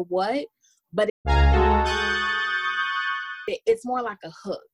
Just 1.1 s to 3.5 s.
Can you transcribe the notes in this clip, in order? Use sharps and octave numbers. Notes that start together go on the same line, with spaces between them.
C#2 F5 G#5 A#5
G#3 F#4 A4
C#6 D#6 F#6 G6 A6